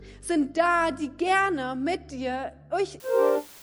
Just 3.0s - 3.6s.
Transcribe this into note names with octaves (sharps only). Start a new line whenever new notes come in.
D4 G4 A#4 C5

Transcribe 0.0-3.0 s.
sind da, die gerne mit dir euch